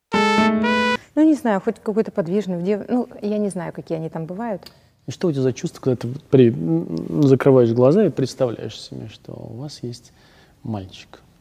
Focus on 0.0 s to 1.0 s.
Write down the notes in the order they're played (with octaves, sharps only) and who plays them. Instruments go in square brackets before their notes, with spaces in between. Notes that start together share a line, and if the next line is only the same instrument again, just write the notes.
[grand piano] G#3 [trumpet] A4
[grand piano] A3
[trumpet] B4